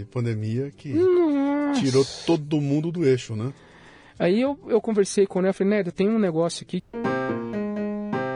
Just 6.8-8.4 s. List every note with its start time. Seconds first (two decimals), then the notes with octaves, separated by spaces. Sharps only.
6.93 A#3
7.04 C3 C4
7.29 A#2 A#3
7.53 G#3
7.76 G#3
8.13 C3 C4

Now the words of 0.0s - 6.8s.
pandemia que Nossa. tirou todo mundo do eixo, né? Aí eu, eu conversei com ele, eu falei, Neto, tem um negócio aqui